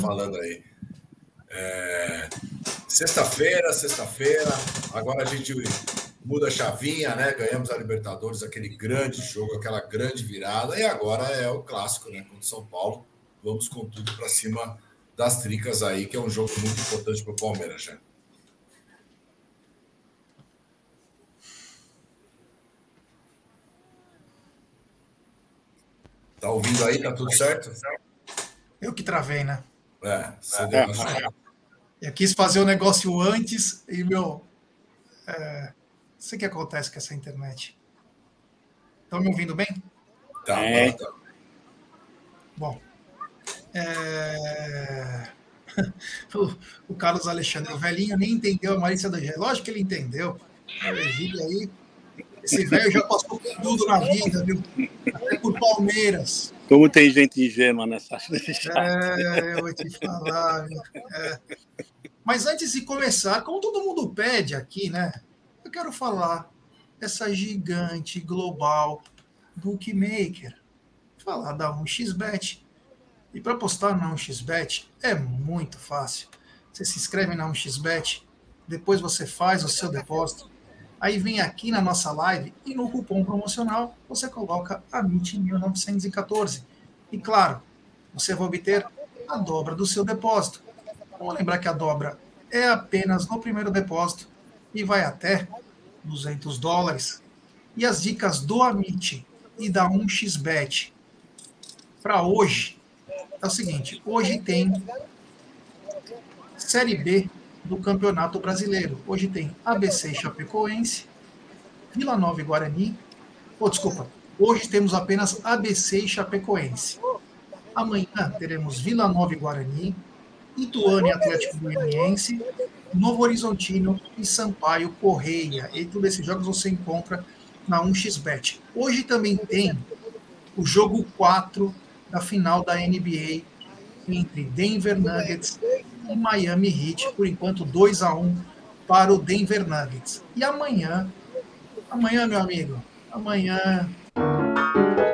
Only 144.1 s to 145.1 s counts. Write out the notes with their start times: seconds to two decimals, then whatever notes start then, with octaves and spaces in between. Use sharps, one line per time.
144.16 E2 D3 A#3
144.37 A3 C#4 F4
144.56 C#6 D#6 F6 G6 A6
144.74 G3 G#3 D4 F#4 G#4
144.97 G#4 A4 B4 D#5 G#5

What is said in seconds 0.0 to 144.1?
falando aí. É... Sexta-feira, sexta-feira. Agora a gente muda a chavinha, né? Ganhamos a Libertadores, aquele grande jogo, aquela grande virada. E agora é o clássico, né? Contra São Paulo. Vamos com tudo para cima das tricas aí, que é um jogo muito importante para o Palmeiras, Gé. Tá ouvindo aí? Tá tudo certo? Eu que travei, né? É, você deu uma... Eu quis fazer o negócio antes e, meu. É, não sei o que acontece com essa internet. Estão me ouvindo bem? Tá, é. tá. Bom. É... o, Carlos Alexandre, o velhinho, nem entendeu a Marícia da Gé. Lógico que ele entendeu. Egílio aí esse velho já passou por tudo na vida, viu? Até por Palmeiras. Como tem gente ingênua nessa. É, eu vou te falar. É. Mas antes de começar, como todo mundo pede aqui, né? Eu quero falar dessa gigante global bookmaker. Falar da 1xBet. E para postar na 1xBet é muito fácil. Você se inscreve na 1xBet, depois você faz o seu depósito Aí vem aqui na nossa live e no cupom promocional você coloca a MIT 1914. E claro, você vai obter a dobra do seu depósito. Vamos lembrar que a dobra é apenas no primeiro depósito e vai até 200 dólares. E as dicas do Amit e da 1xBet para hoje é o seguinte: hoje tem Série B do Campeonato Brasileiro. Hoje tem ABC Chapecoense, Vila Nova e Guarani. Oh, desculpa, hoje temos apenas ABC e Chapecoense. Amanhã teremos Vila Nova e Guarani, Ituano e Atlético Goianiense, Novo Horizontino e Sampaio Correia. E todos esses jogos você encontra na 1xBet. Hoje também tem o jogo 4 da final da NBA entre Denver Nuggets e Miami Heat, por enquanto 2 a 1 para o Denver Nuggets. E amanhã, amanhã, meu amigo, amanhã